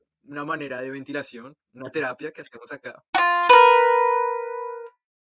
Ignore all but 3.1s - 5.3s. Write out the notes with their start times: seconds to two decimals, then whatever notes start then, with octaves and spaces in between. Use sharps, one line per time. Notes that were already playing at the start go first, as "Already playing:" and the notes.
3.15 F4 F#4
3.49 A#4 B4